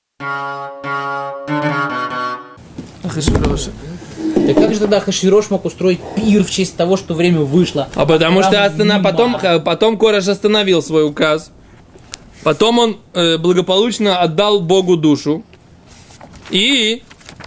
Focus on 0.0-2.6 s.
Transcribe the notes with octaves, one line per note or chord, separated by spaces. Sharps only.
C#3
C#3
D3
D3
C#3
B2
B2